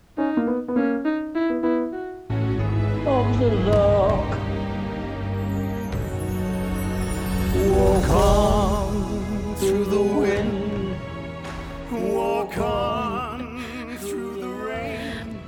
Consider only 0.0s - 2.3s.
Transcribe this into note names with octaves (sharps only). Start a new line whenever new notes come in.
C#4 D#4
A#3
B3
B3
A#3 C#4
D#4
E4
B3
B3 E4
F#4